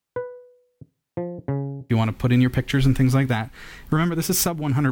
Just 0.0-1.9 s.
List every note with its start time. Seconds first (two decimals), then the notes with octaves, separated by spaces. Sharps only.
0.16 B4
1.17 F3
1.48 C#3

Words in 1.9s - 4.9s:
you want to put in your pictures and things like that. Remember, this is sub 100